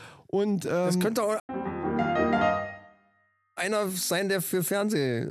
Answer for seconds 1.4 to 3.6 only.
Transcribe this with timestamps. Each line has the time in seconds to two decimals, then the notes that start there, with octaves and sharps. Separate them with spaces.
1.49 G3 C4
1.65 F2
1.83 D#3 G3 A#3
1.99 F2 F5
2.15 D#3 G3 A#3 D#5
2.33 G2 F5
2.41 D#5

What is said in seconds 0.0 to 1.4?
und ähm, Es könnte auch